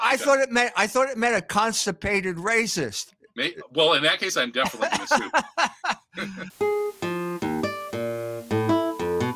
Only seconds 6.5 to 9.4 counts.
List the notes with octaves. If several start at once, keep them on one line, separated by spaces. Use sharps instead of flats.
G#4
F3
D#2
D5
A#2
A2
E4
F2
B2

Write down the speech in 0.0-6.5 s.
I thought it meant I thought it meant a constipated racist. well, in that case, I'm definitely going to sue.